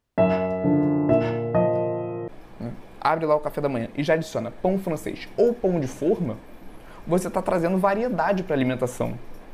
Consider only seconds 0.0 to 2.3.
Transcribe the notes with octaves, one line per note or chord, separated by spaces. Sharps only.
F#2 E5
D3 F3
A#2 E5
F3 D#5